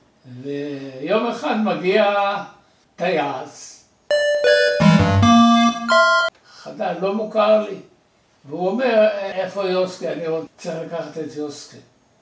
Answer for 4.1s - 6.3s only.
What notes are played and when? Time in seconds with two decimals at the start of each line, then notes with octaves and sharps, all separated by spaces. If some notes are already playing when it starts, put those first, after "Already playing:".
4.11 D5
4.44 B4 D5 G#6
4.80 E3 G3 G#3
4.99 G2
5.22 A#3 D6
5.89 E5 C6 F6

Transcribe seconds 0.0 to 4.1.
ויום אחד מגיע טייס,